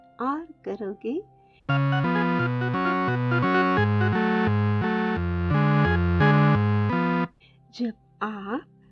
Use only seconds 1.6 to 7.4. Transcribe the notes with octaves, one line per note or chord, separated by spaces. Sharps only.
C#3 F5
F#5
F3 B3
G#4
B2 F4
F#4
F#3 C#4
F4
B2 F#4
F4
F#3 C#4
F#4
G#2 G#4
F#4
F#3 A3
G#2
F#3 A3
F2
D3 G#3
F2 G#4
D3 G#3 G#4
G#2
F3 B3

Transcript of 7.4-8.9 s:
जब आप